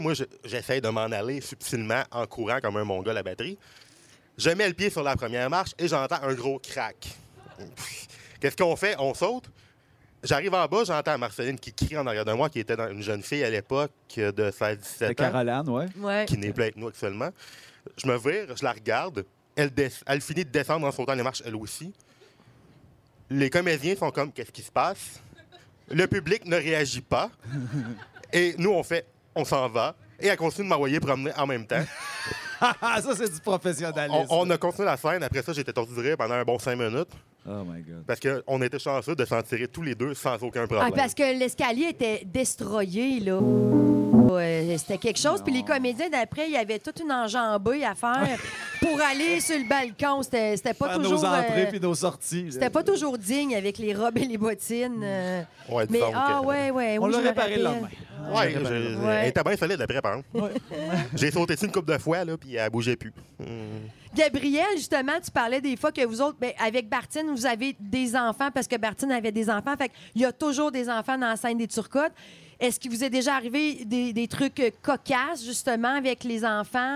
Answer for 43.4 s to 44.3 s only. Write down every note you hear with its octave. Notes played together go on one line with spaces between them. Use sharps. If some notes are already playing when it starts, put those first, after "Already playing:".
Already playing: B2 G#3
D4
B2